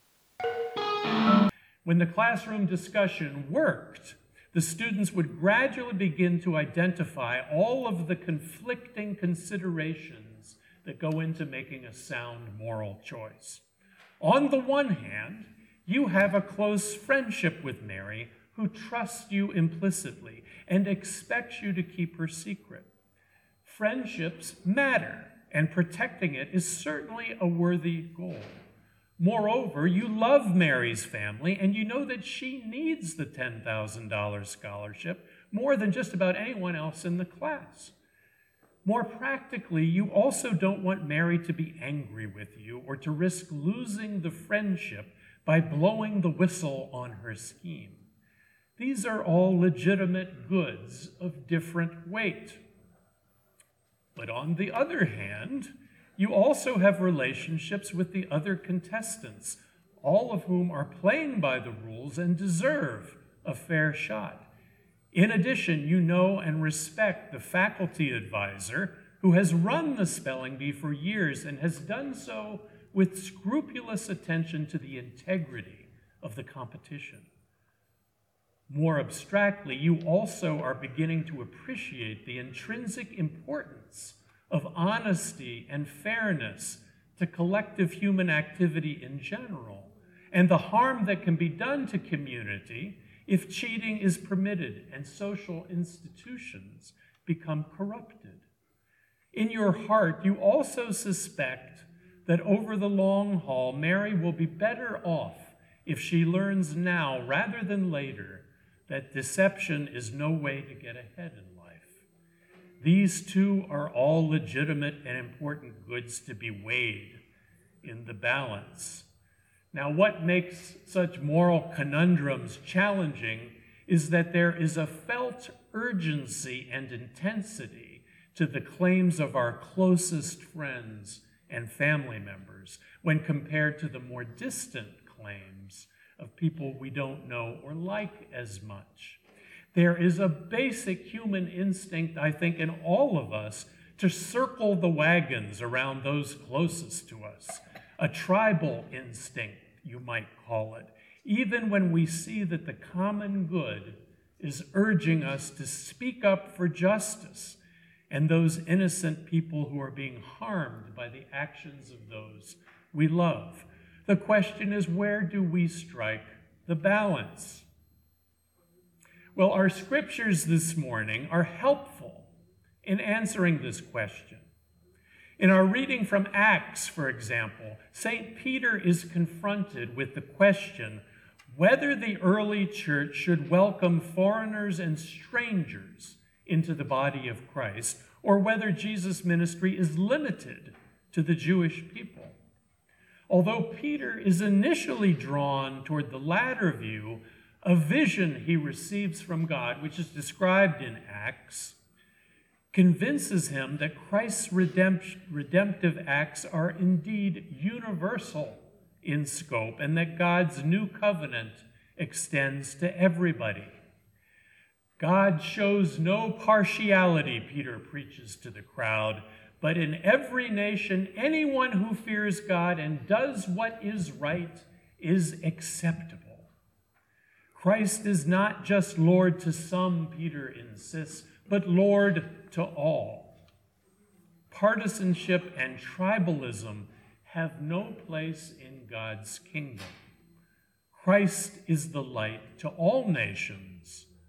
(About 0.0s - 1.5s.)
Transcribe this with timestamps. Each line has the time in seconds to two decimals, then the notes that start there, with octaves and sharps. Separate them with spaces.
0.40 A#4 F#5
0.77 G#4 G#5
1.04 D#2 A3
1.27 G3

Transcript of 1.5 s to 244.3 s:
When the classroom discussion worked, the students would gradually begin to identify all of the conflicting considerations that go into making a sound moral choice. On the one hand, you have a close friendship with Mary, who trusts you implicitly and expects you to keep her secret. Friendships matter, and protecting it is certainly a worthy goal. Moreover, you love Mary's family, and you know that she needs the $10,000 scholarship more than just about anyone else in the class. More practically, you also don't want Mary to be angry with you or to risk losing the friendship by blowing the whistle on her scheme. These are all legitimate goods of different weight. But on the other hand, you also have relationships with the other contestants, all of whom are playing by the rules and deserve a fair shot. In addition, you know and respect the faculty advisor who has run the spelling bee for years and has done so with scrupulous attention to the integrity of the competition. More abstractly, you also are beginning to appreciate the intrinsic importance of honesty and fairness to collective human activity in general, and the harm that can be done to community if cheating is permitted and social institutions become corrupted. In your heart, you also suspect that over the long haul, Mary will be better off if she learns now rather than later that deception is no way to get ahead in life. These two are all legitimate and important goods to be weighed in the balance now, what makes such moral conundrums challenging is that there is a felt urgency and intensity to the claims of our closest friends and family members when compared to the more distant claims of people we don't know or like as much. There is a basic human instinct, I think, in all of us to circle the wagons around those closest to us, a tribal instinct you might call it, even when we see that the common good is urging us to speak up for justice and those innocent people who are being harmed by the actions of those we love. The question is where do we strike the balance? Well, our scriptures this morning are helpful in answering this question. In our reading from Acts, for example, St. Peter is confronted with the question whether the early church should welcome foreigners and strangers into the body of Christ, or whether Jesus' ministry is limited to the Jewish people. Although Peter is initially drawn toward the latter view, a vision he receives from God, which is described in Acts, convinces him that Christ's redemptive acts are indeed universal in scope and that God's new covenant extends to everybody. God shows no partiality, Peter preaches to the crowd, but in every nation, anyone who fears God and does what is right is acceptable. Christ is not just Lord to some, Peter insists, but Lord to all. Partisanship and tribalism have no place in God's kingdom. Christ is the light to all nations